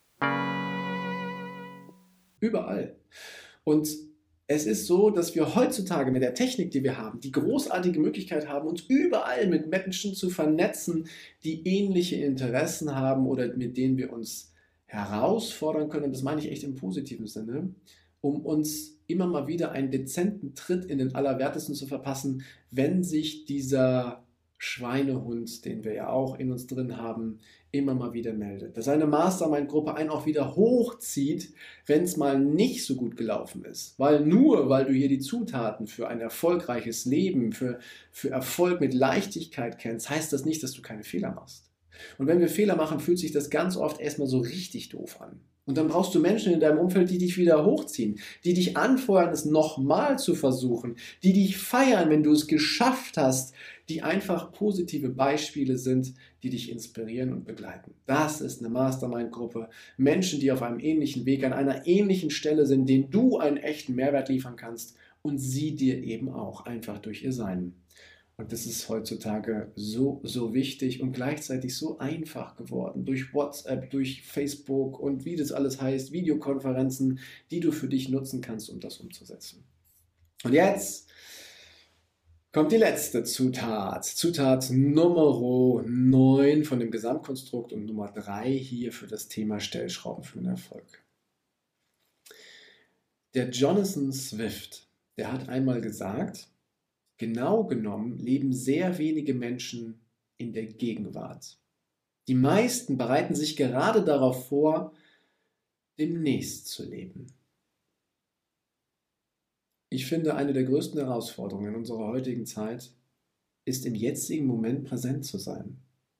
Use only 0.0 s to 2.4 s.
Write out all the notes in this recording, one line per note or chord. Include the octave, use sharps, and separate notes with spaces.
C#3 F#3 A#3 B4 D5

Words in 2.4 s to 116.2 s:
Überall. Und es ist so, dass wir heutzutage mit der Technik, die wir haben, die großartige Möglichkeit haben, uns überall mit Menschen zu vernetzen, die ähnliche Interessen haben oder mit denen wir uns herausfordern können. Und das meine ich echt im positiven Sinne, um uns immer mal wieder einen dezenten Tritt in den Allerwertesten zu verpassen, wenn sich dieser Schweinehund, den wir ja auch in uns drin haben, immer mal wieder meldet. Dass eine Mastermind-Gruppe einen auch wieder hochzieht, wenn es mal nicht so gut gelaufen ist. Weil nur, weil du hier die Zutaten für ein erfolgreiches Leben, für, für Erfolg mit Leichtigkeit kennst, heißt das nicht, dass du keine Fehler machst. Und wenn wir Fehler machen, fühlt sich das ganz oft erstmal so richtig doof an. Und dann brauchst du Menschen in deinem Umfeld, die dich wieder hochziehen, die dich anfeuern, es nochmal zu versuchen, die dich feiern, wenn du es geschafft hast, die einfach positive Beispiele sind, die dich inspirieren und begleiten. Das ist eine Mastermind-Gruppe. Menschen, die auf einem ähnlichen Weg, an einer ähnlichen Stelle sind, denen du einen echten Mehrwert liefern kannst und sie dir eben auch einfach durch ihr Sein. Und das ist heutzutage so, so wichtig und gleichzeitig so einfach geworden. Durch WhatsApp, durch Facebook und wie das alles heißt, Videokonferenzen, die du für dich nutzen kannst, um das umzusetzen. Und jetzt kommt die letzte Zutat. Zutat Nummer 9 von dem Gesamtkonstrukt und Nummer 3 hier für das Thema Stellschrauben für den Erfolg. Der Jonathan Swift, der hat einmal gesagt, Genau genommen leben sehr wenige Menschen in der Gegenwart. Die meisten bereiten sich gerade darauf vor, demnächst zu leben. Ich finde, eine der größten Herausforderungen in unserer heutigen Zeit ist im jetzigen Moment präsent zu sein.